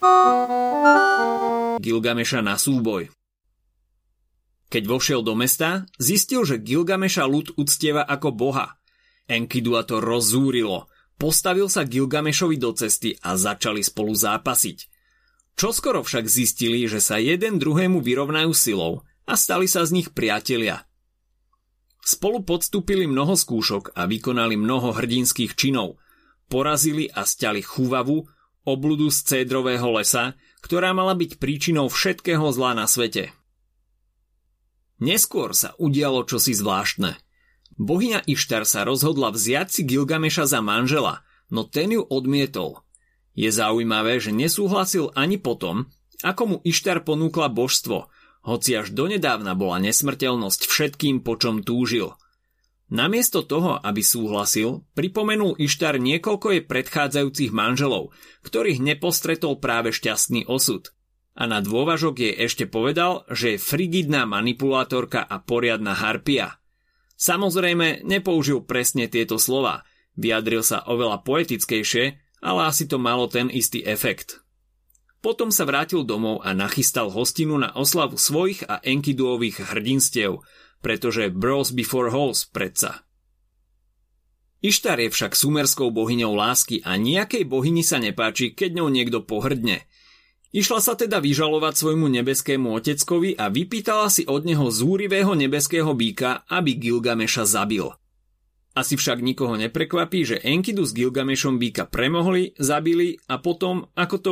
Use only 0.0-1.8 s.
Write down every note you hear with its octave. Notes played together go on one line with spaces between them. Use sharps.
F#4 D#6
B3
B3
D4
F6
G4 F#6
A#3
A#3